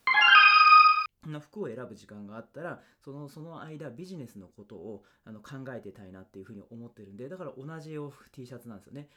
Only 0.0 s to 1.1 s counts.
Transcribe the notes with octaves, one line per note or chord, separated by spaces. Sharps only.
C6
G#5
F6
G6
D#6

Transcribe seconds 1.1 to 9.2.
服を選ぶ時間があったらそのその間ビジネスのことをあの考えてたいなっていうふうに思ってるんでだから同じ洋服 T シャツなんですよね。